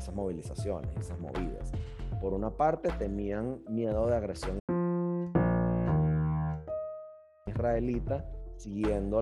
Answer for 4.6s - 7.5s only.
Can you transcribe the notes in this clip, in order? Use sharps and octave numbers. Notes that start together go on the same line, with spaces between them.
F3
A#1
D#2
D#5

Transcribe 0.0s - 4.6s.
esas movilizaciones, esas movidas. Por una parte, temían miedo de agresión